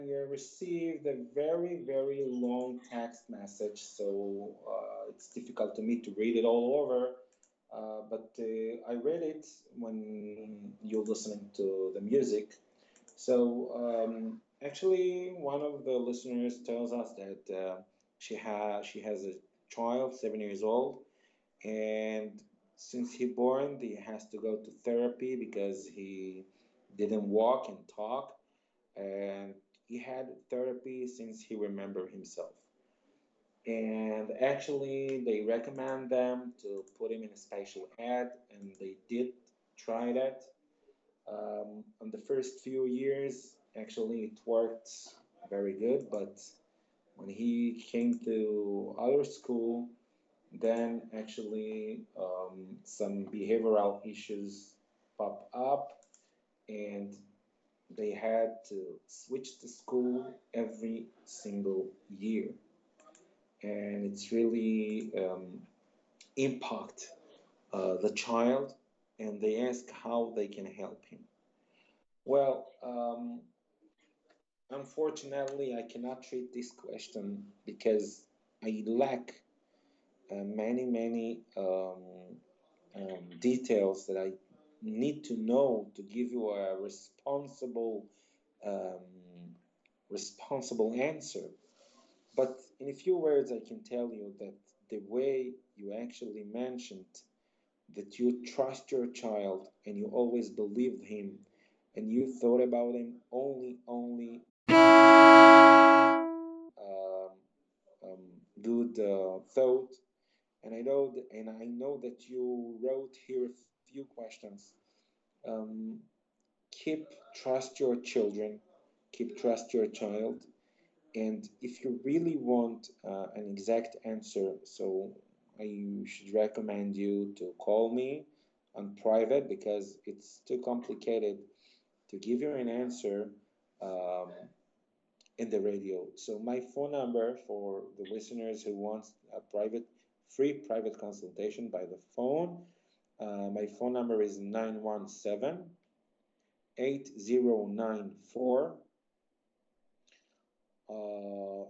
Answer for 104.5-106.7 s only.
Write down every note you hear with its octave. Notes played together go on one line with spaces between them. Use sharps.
C#4 E4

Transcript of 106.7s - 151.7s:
um, um, good uh, thought and I know that, and I know that you wrote here a few questions. Um, keep trust your children, keep trust your child, and if you really want uh, an exact answer, so I should recommend you to call me on private because it's too complicated to give you an answer um, in the radio. So my phone number for the listeners who wants a private free private consultation by the phone. Uh, my phone number is 917 8094 uh,